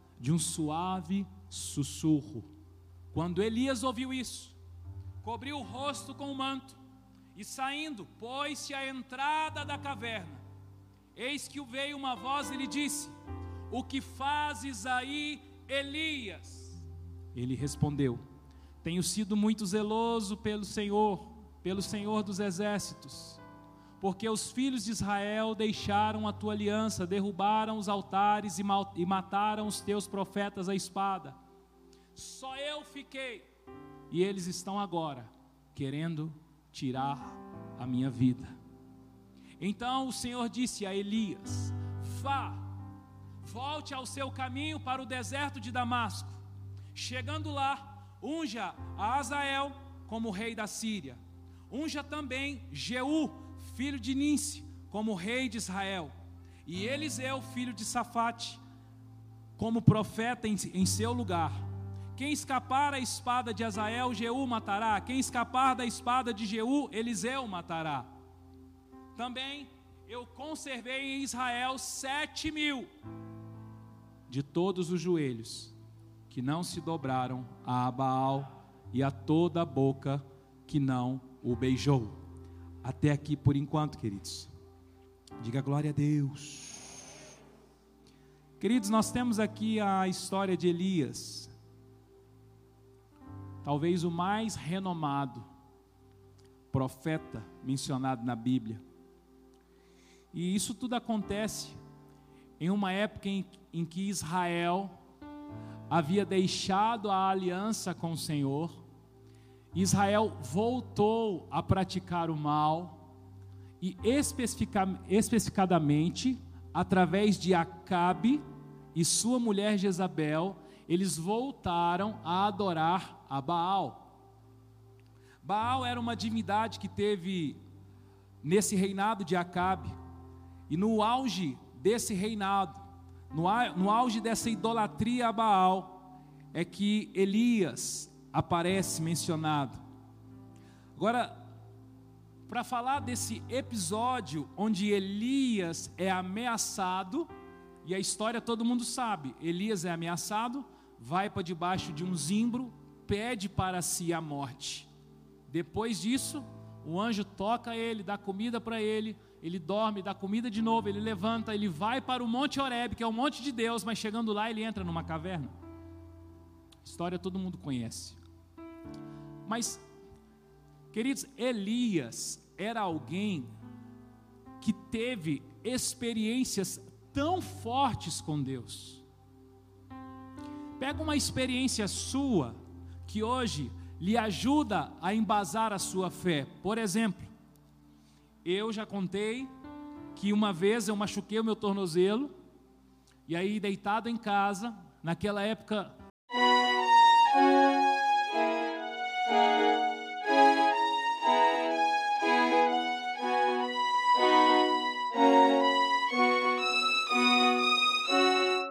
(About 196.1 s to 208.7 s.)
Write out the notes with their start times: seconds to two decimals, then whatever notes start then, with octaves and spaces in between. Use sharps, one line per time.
196.33 B3 F#4 B5
196.82 A#5
197.31 C#4 F#4 G#5
198.30 A#3 E4 G#4
198.78 F#5
199.27 A#3 D#4 G#4
200.25 C#4 E4 G#4 G#5
200.74 A#5
201.22 B3 E4 G#4 A#5
201.72 G#5
202.21 B3 E4 G#4 G#5
202.70 F#5
203.19 B3 F#4 G#5
203.68 B5
204.17 B3 D#4 F#4
205.14 A#3 C#4 F#4 A#5
205.63 B5
206.12 B3 F#4 C#6
206.61 E6
207.10 B3 F#4 D#6
207.59 D#6
208.08 C#4 F#4 E6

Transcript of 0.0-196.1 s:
de um suave sussurro. Quando Elias ouviu isso, cobriu o rosto com o manto e saindo, pôs-se à entrada da caverna. Eis que veio uma voz e lhe disse: O que fazes aí, Elias? Ele respondeu: Tenho sido muito zeloso pelo Senhor, pelo Senhor dos exércitos, porque os filhos de Israel deixaram a tua aliança, derrubaram os altares e, mataram os teus profetas à espada. Só eu fiquei, e eles estão agora querendo tirar a minha vida. Então o Senhor disse a Elias: Vá, volte ao seu caminho para o deserto de Damasco. Chegando lá, unja a Azael como rei da Síria. Unja também Jeú, filho de Ninse, como rei de Israel. E Eliseu, filho de Safate, como profeta em, em seu lugar quem escapar à espada de Azael, Jeú matará. Quem escapar da espada de Jeú, Eliseu matará. Também eu conservei em Israel sete mil de todos os joelhos que não se dobraram a Baal e a toda a boca que não o beijou. até aqui por enquanto, queridos. Diga glória a Deus. Queridos, nós temos aqui a história de Elias, talvez o mais renomado profeta mencionado na Bíblia. E isso tudo acontece em uma época em, em que Israel havia deixado a aliança com o Senhor, Israel voltou a praticar o mal, e especifica, especificadamente, através de Acabe e sua mulher Jezabel, eles voltaram a adorar a Baal. Baal era uma divindade que teve nesse reinado de Acabe, e no auge desse reinado, no, auge dessa idolatria a Baal, é que Elias aparece mencionado. Agora, para falar desse episódio onde Elias é ameaçado, e a história todo mundo sabe: Elias é ameaçado, vai para debaixo de um zimbro, pede para si a morte. Depois disso, o anjo toca ele, dá comida para ele, ele dorme, dá comida de novo, ele levanta, ele vai para o Monte Horeb, que é o monte de Deus, mas chegando lá ele entra numa caverna. História todo mundo conhece. Mas, queridos, Elias era alguém que teve experiências tão fortes com Deus. Pega uma experiência sua que hoje lhe ajuda a embasar a sua fé. Por exemplo, eu já contei que uma vez eu machuquei o meu tornozelo, e aí deitado em casa, naquela época